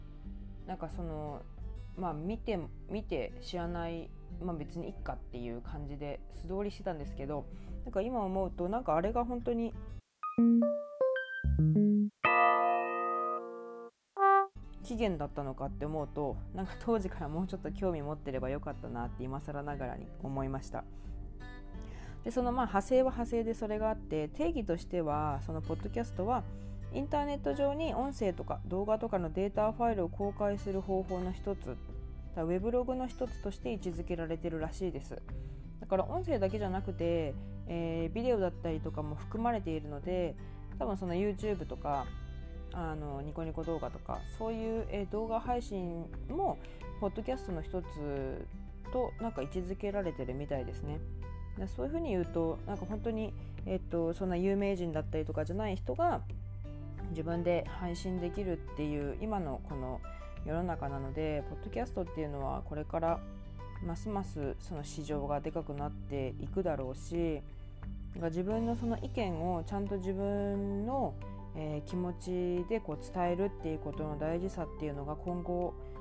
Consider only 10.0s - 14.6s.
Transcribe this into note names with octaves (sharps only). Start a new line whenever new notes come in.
D#6
A#3
D5
C5
G6
C#2
D#3
G#3
F3 A#3 D#5 A5 B5
G4